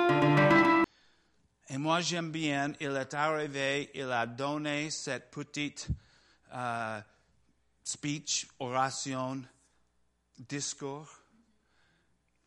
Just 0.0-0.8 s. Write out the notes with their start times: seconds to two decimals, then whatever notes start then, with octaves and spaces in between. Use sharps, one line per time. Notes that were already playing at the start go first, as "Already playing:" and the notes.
Already playing: F4
0.09 D3
0.22 D3
0.37 G3
0.50 E4
0.65 E4